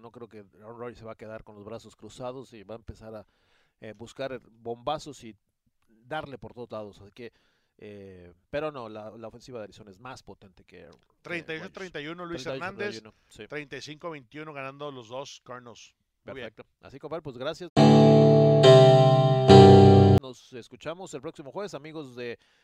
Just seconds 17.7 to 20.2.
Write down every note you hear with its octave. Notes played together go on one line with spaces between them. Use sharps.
A1 A2 D3 E3
C3 G3 C4 G4
C2 G2 B2 G3 D4 G4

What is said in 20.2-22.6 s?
Nos escuchamos el próximo jueves, amigos de eh,